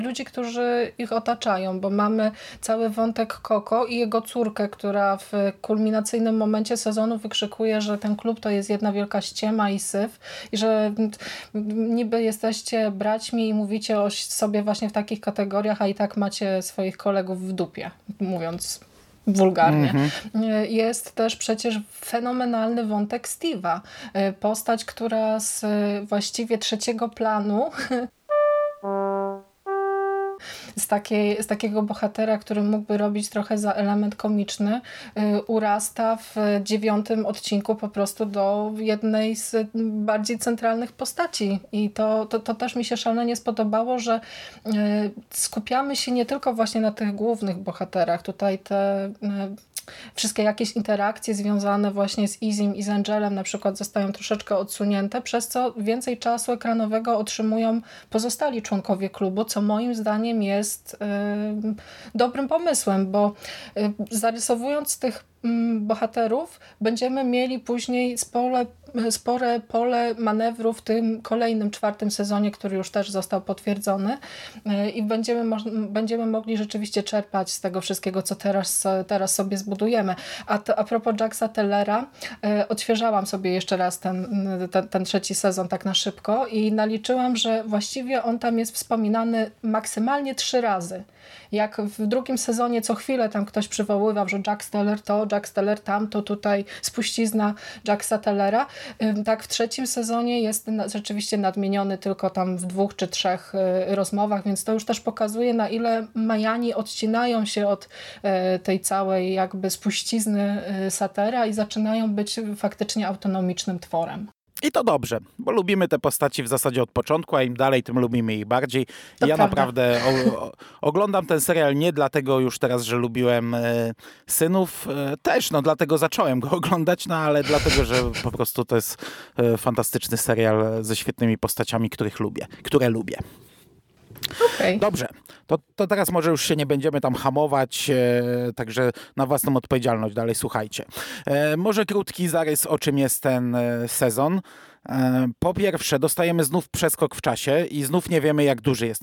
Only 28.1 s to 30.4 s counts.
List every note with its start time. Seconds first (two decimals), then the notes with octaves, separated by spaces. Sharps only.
28.30 D5
28.84 G3
29.67 G4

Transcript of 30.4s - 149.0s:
z, takiej, z takiego bohatera, który mógłby robić trochę za element komiczny, urasta w dziewiątym odcinku po prostu do jednej z bardziej centralnych postaci. I to, to, to też mi się szalenie spodobało, że skupiamy się nie tylko właśnie na tych głównych bohaterach. Tutaj te wszystkie jakieś interakcje związane właśnie z Izim i z Angelem na przykład zostają troszeczkę odsunięte, przez co więcej czasu ekranowego otrzymują pozostali członkowie klubu, co moim zdaniem jest dobrym pomysłem, bo zarysowując tych bohaterów będziemy mieli później spore, spore pole manewru w tym kolejnym, czwartym sezonie, który już też został potwierdzony e, i będziemy, będziemy mogli rzeczywiście czerpać z tego wszystkiego, co teraz, teraz sobie zbudujemy. A, to, a propos Jacksa Tellera, e, odświeżałam sobie jeszcze raz ten, ten, ten trzeci sezon tak na szybko i naliczyłam, że właściwie on tam jest wspominany maksymalnie trzy razy. Jak w drugim sezonie co chwilę tam ktoś przywoływał, że Jack Steller to, Jack Steller tam, to tutaj spuścizna Jacksa Tellera. Tak w trzecim sezonie jest rzeczywiście nadmieniony tylko tam w dwóch czy trzech y, rozmowach, więc to już też pokazuje na ile Majani odcinają się od y, tej całej jakby spuścizny y, Satera i zaczynają być faktycznie autonomicznym tworem. I to dobrze, bo lubimy te postaci w zasadzie od początku, a im dalej, tym lubimy ich bardziej. To ja prawda. naprawdę o, o, oglądam ten serial nie dlatego już teraz, że lubiłem e, synów, e, też, no dlatego zacząłem go oglądać, no ale dlatego, że po prostu to jest e, fantastyczny serial ze świetnymi postaciami, których lubię, które lubię. Okay. Dobrze, to, to teraz może już się nie będziemy tam hamować, e, także na własną odpowiedzialność dalej słuchajcie. E, może krótki zarys, o czym jest ten e, sezon. E, po pierwsze, dostajemy znów przeskok w czasie i znów nie wiemy, jak duży jest